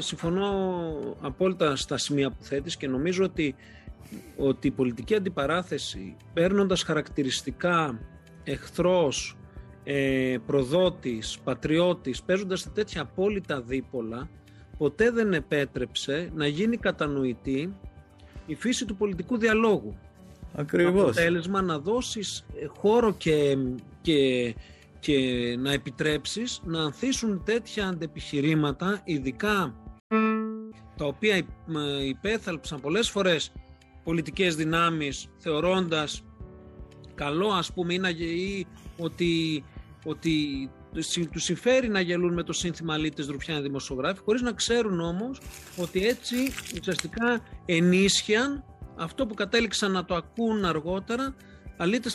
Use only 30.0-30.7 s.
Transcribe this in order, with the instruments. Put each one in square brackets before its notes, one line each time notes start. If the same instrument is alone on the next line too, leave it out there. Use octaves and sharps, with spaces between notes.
[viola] A3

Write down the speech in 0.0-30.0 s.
συμφωνώ απόλυτα στα σημεία που θέτεις και νομίζω ότι, ότι η πολιτική αντιπαράθεση παίρνοντας χαρακτηριστικά εχθρός ε, προδότης, πατριώτης, παίζοντας τα τέτοια απόλυτα δίπολα, ποτέ δεν επέτρεψε να γίνει κατανοητή η φύση του πολιτικού διαλόγου. Ακριβώς. Αποτέλεσμα να δώσεις ε, χώρο και, και, και να επιτρέψεις να ανθίσουν τέτοια αντεπιχειρήματα, ειδικά